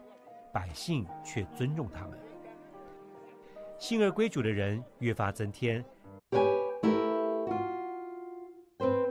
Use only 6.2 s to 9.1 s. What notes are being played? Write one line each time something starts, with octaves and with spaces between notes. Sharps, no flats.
G4 B4 C#5 F#5 G#5
A3 E4 G4 A#4 B4
F4 F#4
C4 B4 C5 G5